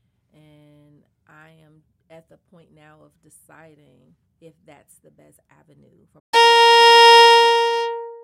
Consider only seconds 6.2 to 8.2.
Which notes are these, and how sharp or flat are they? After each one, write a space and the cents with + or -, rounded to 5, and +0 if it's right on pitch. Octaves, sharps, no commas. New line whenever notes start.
A#4 +0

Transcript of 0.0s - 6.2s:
and i am at the point now of deciding if that's the best avenue for